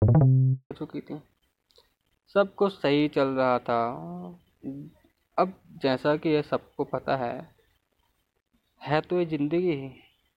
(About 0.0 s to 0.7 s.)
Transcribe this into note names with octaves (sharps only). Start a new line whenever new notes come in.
G#2
A#2
D#3
C3